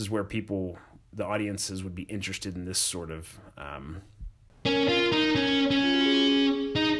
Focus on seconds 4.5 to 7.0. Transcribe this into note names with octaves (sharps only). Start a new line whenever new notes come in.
C#4 A#4
F4
D#4
C#4
C#4
F4
F#4
G#4
D#4